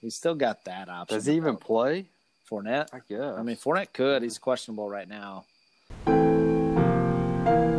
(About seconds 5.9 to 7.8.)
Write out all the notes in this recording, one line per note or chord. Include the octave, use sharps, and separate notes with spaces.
E3 A3 C4 G5
C3 F3 A#3
E3 A#3 F5